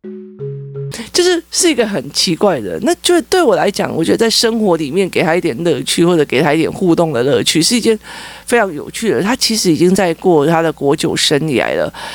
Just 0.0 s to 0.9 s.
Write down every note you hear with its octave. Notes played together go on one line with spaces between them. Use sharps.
G#3 F#4
C#3 G#4
C#3 G#4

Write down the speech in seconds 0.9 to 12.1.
就是是一个很奇怪的人。那就是对我来讲，我觉得在生活里面给他一点乐趣，或者给他一点互动的乐趣，是一件非常有趣的。他其实已经在过他的国九生涯了，